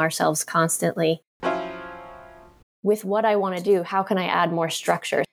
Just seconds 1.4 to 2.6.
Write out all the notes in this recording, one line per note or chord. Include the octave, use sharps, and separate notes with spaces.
F3 F#3 C#4 E4 F4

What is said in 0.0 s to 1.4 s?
ourselves constantly,